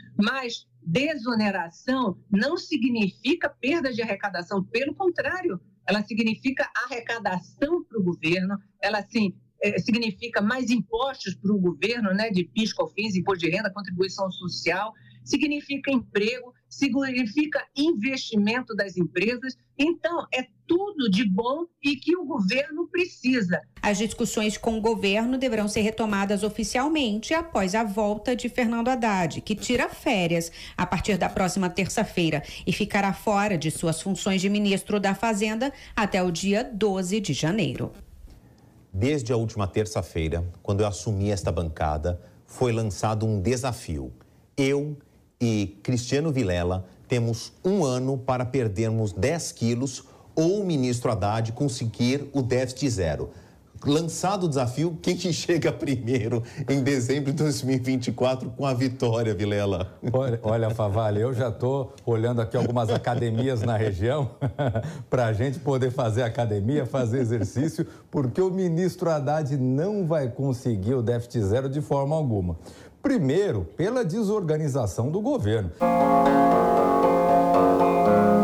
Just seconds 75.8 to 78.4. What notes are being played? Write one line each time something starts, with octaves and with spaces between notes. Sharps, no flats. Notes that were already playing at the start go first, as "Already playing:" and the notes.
Already playing: F3 A#3 C#4
C#3
C#3
F#2
F#2
F3
C#3
F#2
F3
G#2